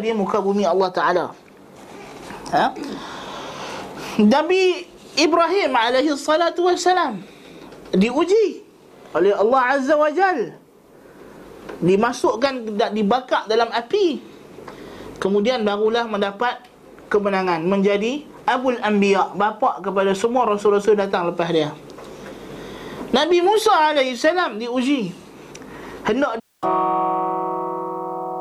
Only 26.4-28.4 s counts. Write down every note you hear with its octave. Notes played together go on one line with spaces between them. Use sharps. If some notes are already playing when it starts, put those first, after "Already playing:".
E3 F#3 D#5